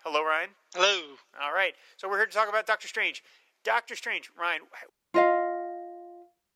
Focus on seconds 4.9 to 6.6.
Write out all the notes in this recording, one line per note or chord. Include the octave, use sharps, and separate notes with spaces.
F4 D#5 F5